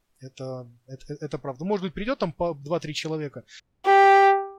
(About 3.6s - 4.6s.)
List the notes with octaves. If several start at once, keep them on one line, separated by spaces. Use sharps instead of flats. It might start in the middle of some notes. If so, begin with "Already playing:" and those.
G4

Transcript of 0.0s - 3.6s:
Это, это, это правда. Может быть, придет там по 2-3 человека,